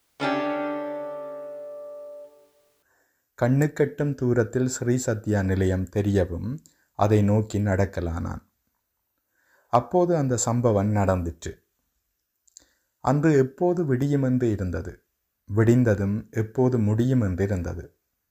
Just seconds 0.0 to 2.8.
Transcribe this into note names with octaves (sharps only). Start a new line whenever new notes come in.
D3 C#4 D4 G4